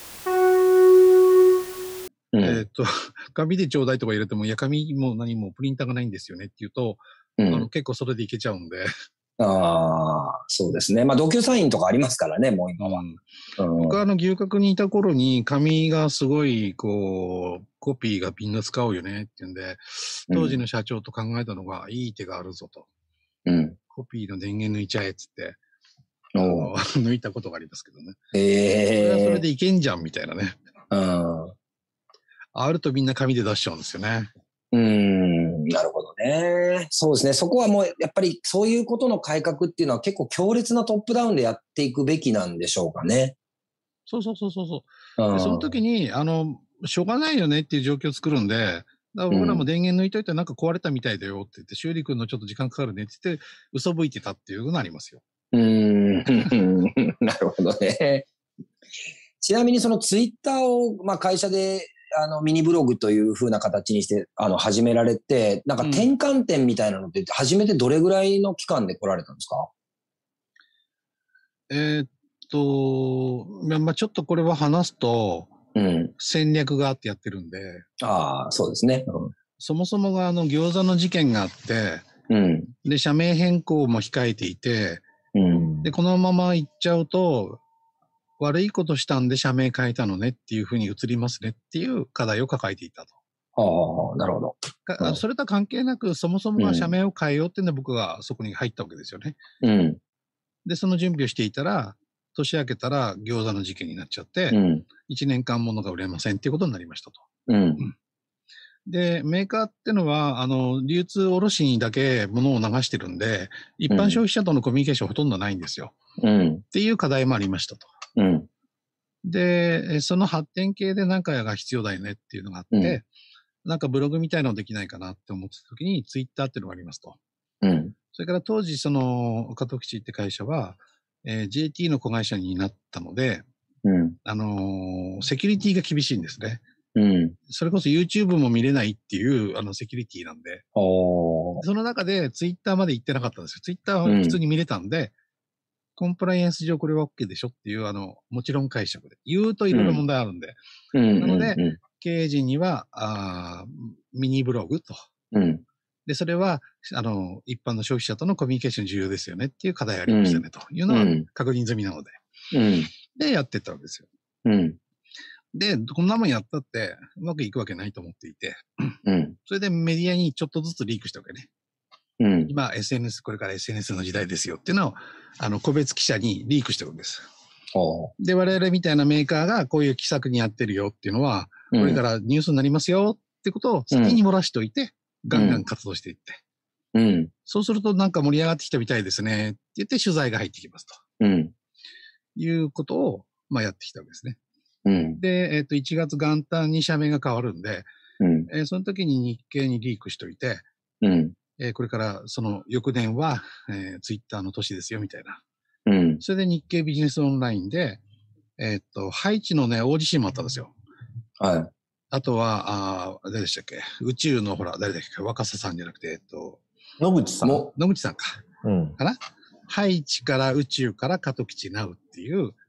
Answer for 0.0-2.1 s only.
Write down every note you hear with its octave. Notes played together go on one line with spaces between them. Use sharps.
F#4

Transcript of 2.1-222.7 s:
うん。えーっと、紙でちょうだいとか入れても、いや、紙も何もプリンターがないんですよねって言うと、うあのん、結構それでいけちゃうんで、ああ、そうですね。まあ、ドキュサインとかありますからね、もう今は。うん僕はあの牛角にいた頃に紙がすごい、こう、コピーがみんな使うよねっていうんで、当時の社長と考えたのが、いい手があるぞと。うん。コピーの電源抜いちゃえっつって。抜いたことがありますけどね。そえれはそれえでいけんじゃんみたいなね。うん。あるとみんな紙で出しちゃうんですよね。うーん、なるほどね。そうですね。そこはもう、やっぱりそういうことの改革っていうのは結構強烈なトップダウンでやっていくべきなんでしょうかね。そうそうそうそうそう。うんでその時に、あの、しょうがないよねっていう状況を作るんで、だから僕らも電源抜いといてなんか壊れたみたいだよって言って、修理君のちょっと時間かかるねって言って、嘘吹いてたっていうのがありますよ。うーん、 なるほどね。ちなみにそのツイッターを、まあ、会社で、あの、ミニブログという風な形にして、あの、始められて、なんか転換点みたいなのって、始めてどれぐらいの期間で来られたんですか？えーっと、まあまあ、ちょっとこれは話すと、うん。戦略があってやってるんで、ああ、そうですね。そもそもがあの餃子の事件があって、うん。で、社名変更も控えていて、うん。で、このまま行っちゃうと、悪いことしたんで社名変えたのねっていうふうに移りますねっていう課題を抱えていたと。ああ、なるほど。かうんそれとは関係なく、そもそもが社名を変えようっていうんで僕がそこに入ったわけですよね。うん。で、その準備をしていたら、年明けたら餃子の事件になっちゃって、うん。1年間物が売れませんっていうことになりましたと。うん。で、メーカーってのは、あの、流通卸にだけ物を流してるんで、一般消費者とのコミュニケーションほとんどないんですよ。うん。っていう課題もありましたと。うん。で、えその発展系で何かが必要だよねっていうのがあって、うんなんかブログみたいのできないかなって思ってた時に、ツイッターっていうのがありますと。うん。それから当時、その、加藤吉って会社は、えー JT の子会社になったので、うん。あのーセキュリティが厳しいんですね。うん。それこそ YouTube も見れないっていう、あの、セキュリティなんで。その中でツイッターまで行ってなかったんですよ。ツイッターは普通に見れたんで、コンプライアンス上これは OK でしょっていう、あの、もちろん解釈で。言うといろいろ問題あるんで、うん。なのでうん経営陣には、あーミニブログと。うん。で、それは、あの、一般の消費者とのコミュニケーション重要ですよねっていう課題がありましたね、というのはうん確認済みなので。うん。で、やってったわけですよ。うん。で、こんなもんやったって、うまくいくわけないと思っていて、うん。それでメディアにちょっとずつリークしたわけね。うん。今、SNS、これから SNS の時代ですよっていうのを、あの、個別記者にリークしてるんです。で、我々みたいなメーカーがこういう奇策にやってるよっていうのは、ここれからニュースになりますよってことを先に漏らしておいて、ガンガン活動していって。うん。そうするとなんか盛り上がってきたみたいですねって言って取材が入ってきますとうん。いうことを、まあやってきたわけですね。うん。で、えっ、と、1月元旦に社名が変わるんで、うん。えーその時に日経にリークしといて、うん。えーこれからその翌年は、えー、ツイッターの年ですよみたいな。うん。それで日経ビジネスオンラインで、えっ、と、ハイチのね、大地震もあったんですよ。はあとは、あー誰でしたっけ？宇宙のほら、誰だっけ？若狭さんじゃなくて、えっと、野口さん。も野口さんか。うん。ハイチから宇宙から加藤基地ナウっていう